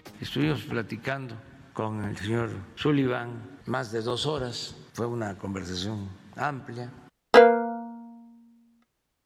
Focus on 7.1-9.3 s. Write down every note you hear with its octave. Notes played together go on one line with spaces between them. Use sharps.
A#3 B4 F5